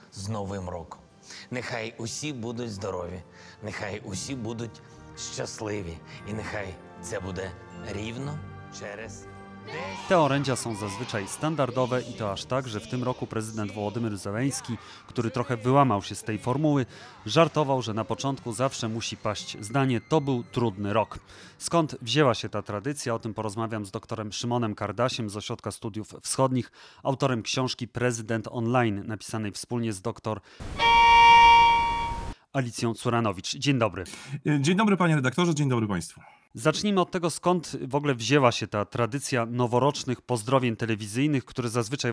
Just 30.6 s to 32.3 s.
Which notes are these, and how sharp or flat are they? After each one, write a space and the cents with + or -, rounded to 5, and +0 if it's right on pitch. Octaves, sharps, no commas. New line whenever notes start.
A#4 +0 C#6 +35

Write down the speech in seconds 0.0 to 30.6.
з Новим роком. Нехай усі будуть здорові, нехай усі будуть щасливі, і нехай це буде рівно через Te orędzia są zazwyczaj standardowe i to aż tak, że w tym roku prezydent Wołodymyr Zełęński, który trochę wyłamał się z tej formuły, żartował, że na początku zawsze musi paść zdanie to był trudny rok. Skąd wzięła się ta tradycja? O tym porozmawiam z doktorem Szymonem Kardasiem z Ośrodka Studiów Wschodnich, autorem książki Prezydent Online, napisanej wspólnie z doktor